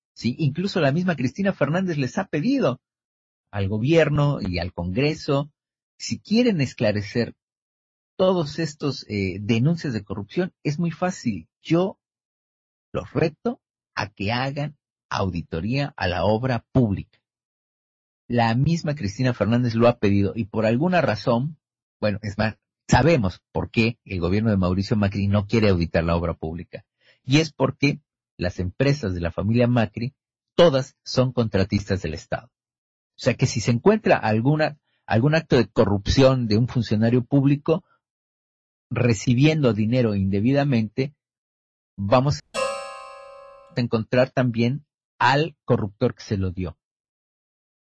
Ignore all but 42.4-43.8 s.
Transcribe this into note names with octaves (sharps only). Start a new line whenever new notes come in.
C5 C#5 D#5 E5 G5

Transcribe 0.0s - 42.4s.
¿sí? Incluso la misma Cristina Fernández les ha pedido al gobierno y al Congreso, si quieren esclarecer todos estos eh, denuncias de corrupción, es muy fácil. Yo los reto a que hagan auditoría a la obra pública. La misma Cristina Fernández lo ha pedido y por alguna razón, bueno, es más, sabemos por qué el gobierno de Mauricio Macri no quiere auditar la obra pública. Y es porque las empresas de la familia Macri, todas son contratistas del Estado. O sea que si se encuentra alguna, algún acto de corrupción de un funcionario público, recibiendo dinero indebidamente, vamos